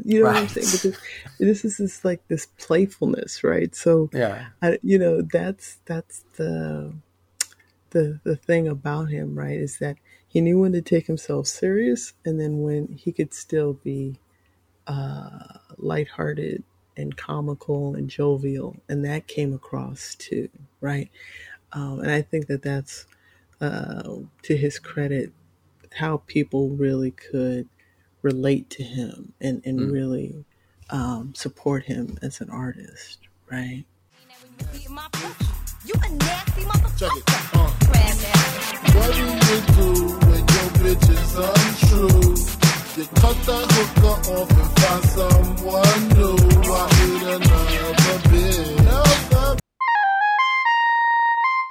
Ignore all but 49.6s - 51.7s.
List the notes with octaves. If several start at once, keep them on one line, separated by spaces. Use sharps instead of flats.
C6
A#5
G#5
G5
G#5
C6
A#5
A#5
C6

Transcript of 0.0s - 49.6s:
know what I'm Right. saying because this is this like this playfulness, right? So Yeah. I, you know that's that's the the the thing about him, right? Is that he knew when to take himself serious, and then when he could still be uh, lighthearted and comical and jovial, and that came across too, right? Um, and I think that that's uh, to his credit how people really could relate to him and and Mm. really um, support him as an artist, right? You a nasty motherfucker. Uh. What do you do when your bitch is untrue? You cut the hooker off and find someone new. I need another bitch, another